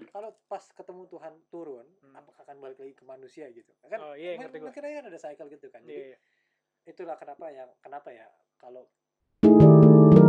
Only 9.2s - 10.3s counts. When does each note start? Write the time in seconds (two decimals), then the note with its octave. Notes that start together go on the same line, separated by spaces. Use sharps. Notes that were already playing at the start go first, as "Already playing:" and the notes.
9.43 A3 D#4 E4 G#4
9.60 D#3 G4 D5
9.83 A3
10.12 F#3 A#4